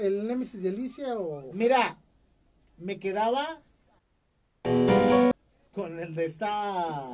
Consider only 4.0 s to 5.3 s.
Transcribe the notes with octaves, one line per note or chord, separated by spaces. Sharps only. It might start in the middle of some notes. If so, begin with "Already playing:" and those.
E2 B2
G#2 G3 B3 F4 A#4
B3 A#4 C#5